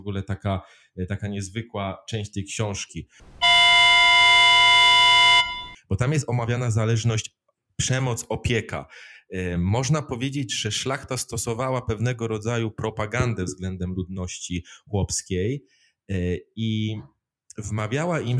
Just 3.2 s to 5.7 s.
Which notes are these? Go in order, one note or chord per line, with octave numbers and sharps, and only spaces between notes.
F5 B5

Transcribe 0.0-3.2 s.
ogóle taka, taka niezwykła część tej książki,